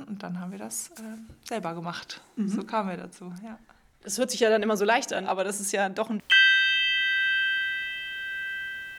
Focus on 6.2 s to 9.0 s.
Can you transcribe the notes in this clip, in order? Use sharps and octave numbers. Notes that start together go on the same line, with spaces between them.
G6 B6 E7 F#7 G7